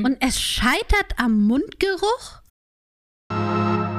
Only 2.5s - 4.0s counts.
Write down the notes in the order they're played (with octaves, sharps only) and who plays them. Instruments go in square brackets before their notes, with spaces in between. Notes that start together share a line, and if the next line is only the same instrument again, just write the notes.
[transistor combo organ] G#2 F3 E6